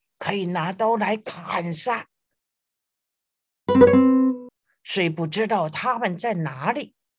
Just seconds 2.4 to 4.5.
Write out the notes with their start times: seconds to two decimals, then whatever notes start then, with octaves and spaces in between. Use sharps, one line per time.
3.68 B4
3.75 C4
3.81 B4
3.87 C#5
3.93 C4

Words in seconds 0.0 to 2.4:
可以拿刀来砍杀。